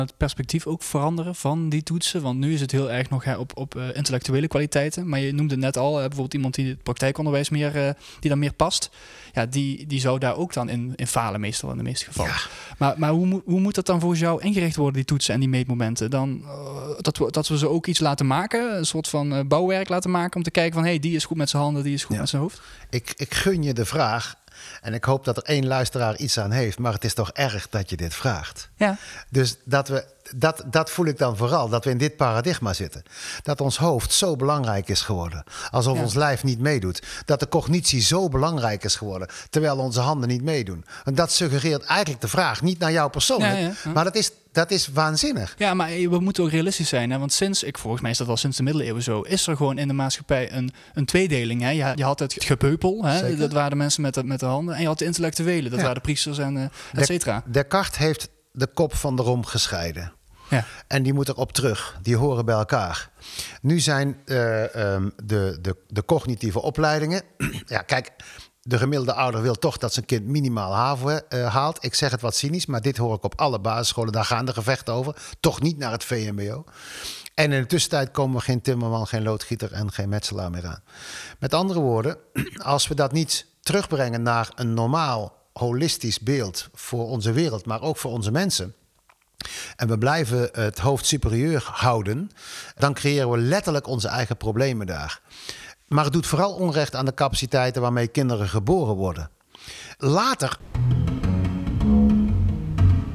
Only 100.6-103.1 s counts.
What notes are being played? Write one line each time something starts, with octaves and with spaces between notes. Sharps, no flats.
B2
E2
C3
F#2
C#4
A#1
C#2
E4
F#1
D#3
F#1
C3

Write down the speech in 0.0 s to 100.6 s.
het perspectief ook veranderen van die toetsen? Want nu is het heel erg nog hè, op, op uh, intellectuele kwaliteiten. Maar je noemde net al, uh, bijvoorbeeld iemand die het praktijkonderwijs meer, uh, die dan meer past. Ja, die, die zou daar ook dan in, in falen meestal in de meeste gevallen. Ja. Maar, maar hoe, hoe moet dat dan volgens jou ingericht worden, die toetsen en die meetmomenten? Dan, dat, we, dat we ze ook iets laten maken, een soort van bouwwerk laten maken... om te kijken van, hé, hey, die is goed met zijn handen, die is goed ja. met zijn hoofd? Ik, ik gun je de vraag en ik hoop dat er één luisteraar iets aan heeft. Maar het is toch erg dat je dit vraagt. Ja. Dus dat, we, dat, dat voel ik dan vooral. Dat we in dit paradigma zitten. Dat ons hoofd zo belangrijk is geworden. Alsof ons lijf niet meedoet. Dat de cognitie zo belangrijk is geworden. Terwijl onze handen niet meedoen. En dat suggereert eigenlijk de vraag. Niet naar jou persoonlijk. Maar dat is dat is waanzinnig. Ja, maar we moeten ook realistisch zijn. Hè? Want sinds, ik volgens mij is dat wel sinds de middeleeuwen zo, is er gewoon in de maatschappij een, een tweedeling. Hè? Je, je had het gepeupel, hè? dat waren de mensen met de, met de handen. En je had de intellectuelen, dat waren de priesters en uh, et cetera. Descartes heeft de kop van de rom gescheiden. Ja. En die moet erop terug. Die horen bij elkaar. Nu zijn uh, um, de, de, de cognitieve opleidingen. ja, kijk, de gemiddelde ouder wil toch dat zijn kind minimaal HAVO uh, haalt. Ik zeg het wat cynisch, maar dit hoor ik op alle basisscholen. Daar gaan de gevechten over. Toch niet naar het VMBO. En in de tussentijd komen we geen timmerman, geen loodgieter en geen metselaar meer aan. Met andere woorden, als we dat niet terugbrengen naar een normaal holistisch beeld voor onze wereld, maar ook voor onze mensen. En we blijven het hoofd superieur houden, dan creëren we letterlijk onze eigen problemen daar. Maar het doet vooral onrecht aan de capaciteiten waarmee kinderen geboren worden. Later,